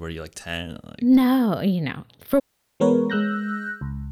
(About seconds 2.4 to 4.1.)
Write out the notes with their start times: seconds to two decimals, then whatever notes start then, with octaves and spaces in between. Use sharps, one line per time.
2.80 E3 G#3 B3 A#4 B4 C#5
3.10 G#3 E6 F#6 G6 A#6
3.81 C#2